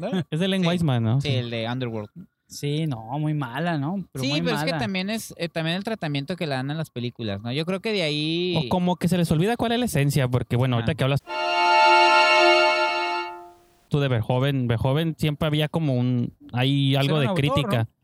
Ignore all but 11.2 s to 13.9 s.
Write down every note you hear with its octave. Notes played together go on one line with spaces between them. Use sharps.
F4 D#5 A5 E6 F6 C#7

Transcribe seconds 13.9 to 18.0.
tú de Verjoven, Verjoven siempre había como un, hay algo de autor, crítica, ¿no?